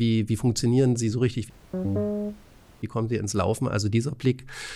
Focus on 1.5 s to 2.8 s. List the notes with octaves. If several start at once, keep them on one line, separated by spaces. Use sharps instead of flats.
F#3
G2
G#3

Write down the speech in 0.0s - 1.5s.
Wie, wie funktionieren sie so richtig?